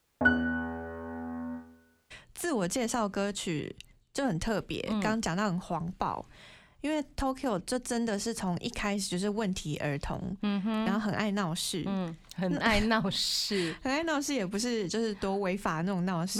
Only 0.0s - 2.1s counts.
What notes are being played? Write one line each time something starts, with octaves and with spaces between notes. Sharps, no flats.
E2 F#6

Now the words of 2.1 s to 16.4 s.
自我介绍歌曲就很特别，刚刚讲到很黄暴。因为 Tokyo 就真的是从一开始就是问题儿童，嗯哼，然后很爱闹事，嗯，很爱闹事， 很爱闹事，也不是就是多违法那种闹事。